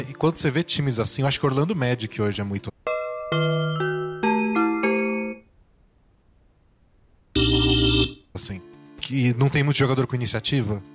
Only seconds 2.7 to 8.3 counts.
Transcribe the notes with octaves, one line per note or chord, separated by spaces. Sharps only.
B4 D#5 D6
D#3 B4 D6 F6 G7
F#4 E6
A3 G4 A5 D#7
E4 D6 C7
A3 G4 C5 C#7 D#7
B1 A#2 C4 D4 D#4 G4